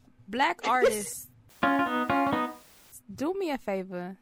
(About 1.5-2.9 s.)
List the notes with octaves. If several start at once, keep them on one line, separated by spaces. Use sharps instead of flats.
C#4 F4
F4
B3 D#4
C#4 F4
C#4
B3 D#4